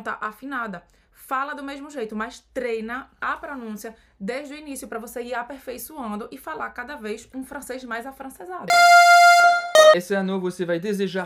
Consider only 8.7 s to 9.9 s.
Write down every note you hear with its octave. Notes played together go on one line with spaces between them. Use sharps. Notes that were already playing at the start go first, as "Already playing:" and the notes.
Already playing: F5
D#5